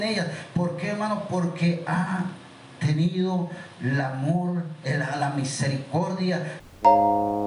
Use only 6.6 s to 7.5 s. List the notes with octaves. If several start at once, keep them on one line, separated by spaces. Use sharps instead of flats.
G#2 C#5 F5 A#5